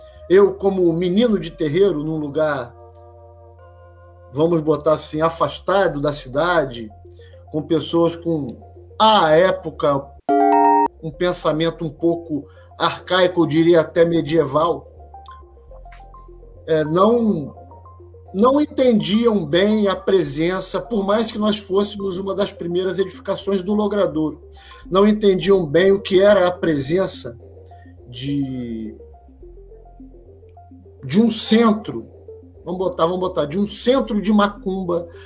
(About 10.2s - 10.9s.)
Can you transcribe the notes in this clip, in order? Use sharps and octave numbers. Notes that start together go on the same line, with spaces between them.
D4 G#4 F5
G5
A#5
A#5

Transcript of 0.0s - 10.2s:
eu, como menino de terreiro, num lugar, vamos botar assim, afastado da cidade, com pessoas com, à época,